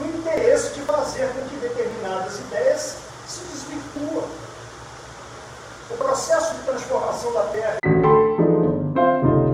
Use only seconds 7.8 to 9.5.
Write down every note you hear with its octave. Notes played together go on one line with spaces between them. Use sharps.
A1 D2 D3 F#4 B6
A4 G5 B5 C6
E3 F3 G#3 A3 D4 D#4
G1
C4 F4 C5 E5 F5
F#1 C2 D#4 F4 A4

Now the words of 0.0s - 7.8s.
interesse de fazer com que determinadas ideias se desvirtuam. O processo de transformação da Terra